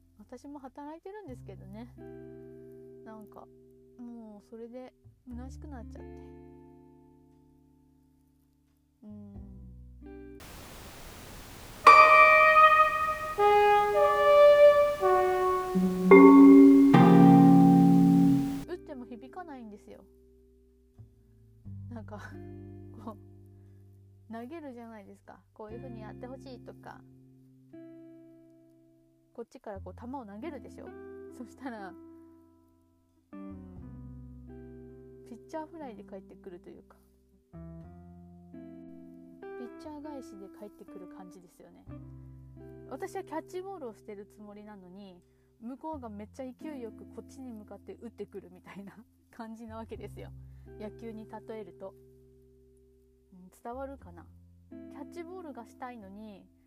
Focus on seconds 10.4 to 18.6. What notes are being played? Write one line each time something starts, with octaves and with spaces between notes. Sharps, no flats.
D#5 D6
G#4
D5
F#4
F#3
C#4 G4
C#3 F3 A#3 G4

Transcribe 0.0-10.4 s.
私も働いてるんですけどね。なんかもうそれで虚しくなっちゃって。うん。